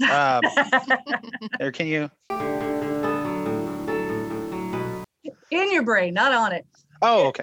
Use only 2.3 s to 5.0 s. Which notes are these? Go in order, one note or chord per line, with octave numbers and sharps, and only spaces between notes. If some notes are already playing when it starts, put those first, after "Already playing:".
Already playing: A3 G4
D3
D3
D3
B3 A4
F#3
A2
A2
F#3 A4
A2
A2
F#3
B2 B4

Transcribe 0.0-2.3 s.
Um, there, can you?